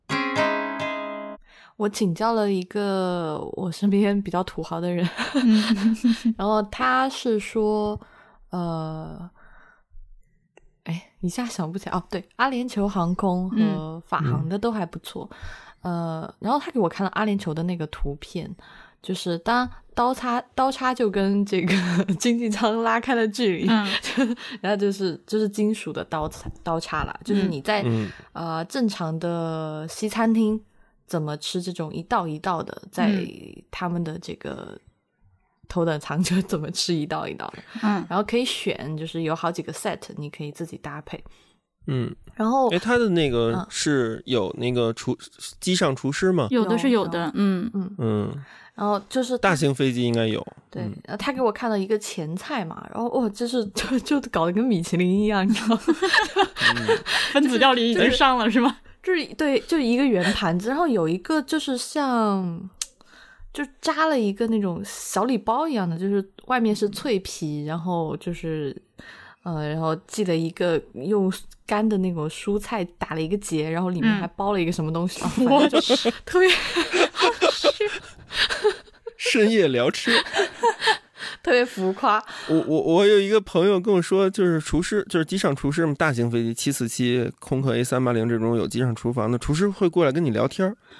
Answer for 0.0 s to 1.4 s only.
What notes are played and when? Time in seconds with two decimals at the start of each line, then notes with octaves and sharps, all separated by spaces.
0.09 C4 C#4 G#4
0.36 G#3 C#4 D#4 E4
0.79 G#3 G#4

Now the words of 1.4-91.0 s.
我请教了一个我身边比较土豪的人，然后他是说呃。哎，一下想不起来哦。对，阿联酋航空和法航的都还不错。呃，然后他给我看了阿联酋的那个图片，就是当刀叉刀叉就跟这个经济舱拉开了距离，然后就是就是金属的刀叉刀叉了。就是你在呃正常的西餐厅怎么吃这种一道一道的，在他们的这个。头等舱就怎么吃一道一道。的，嗯，然后可以选，就是有好几个 set，你可以自己搭配，嗯，然后，哎，他的那个是有那个厨机上厨师吗？有的是有的，嗯。嗯。嗯，然后就是大型飞机应该有，对，然后他给我看了一个前菜嘛，然后哇，就是 就就搞得跟米其林一样，你知道吗？分子料理已经上了是吗？就是对，就一个圆盘子，然后有一个就是像。就扎了一个那种小礼包一样的，就是外面是脆皮，然后就是，呃，然后系了一个用干的那种蔬菜打了一个结，然后里面还包了一个什么东西，我就特别深夜聊吃，特别浮夸。我我我有一个朋友跟我说，就是厨师，就是机上厨师嘛，大型飞机七四七、空客 A 三八零这种有机上厨房的厨师会过来跟你聊天儿。